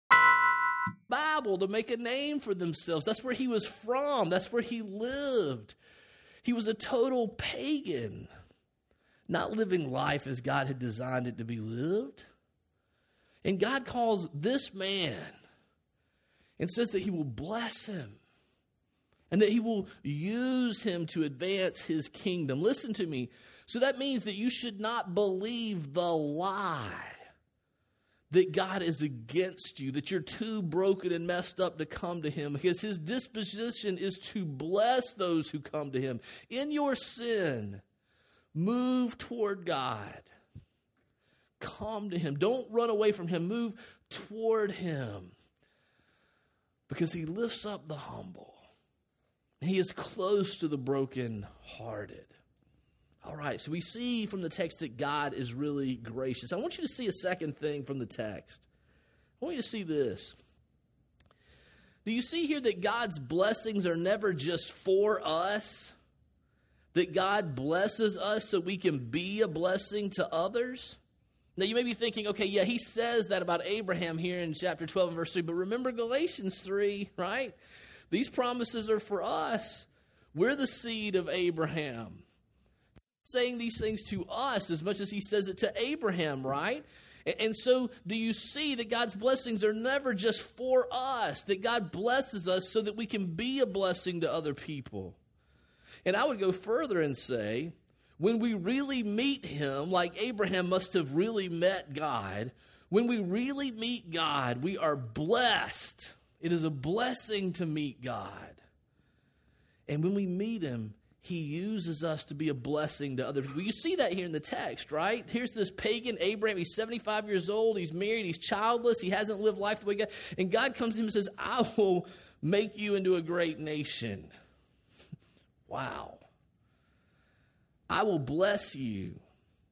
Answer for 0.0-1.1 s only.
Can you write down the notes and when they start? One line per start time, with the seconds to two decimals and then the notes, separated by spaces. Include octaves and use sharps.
0.11 B5 C6 E6 F#6 B6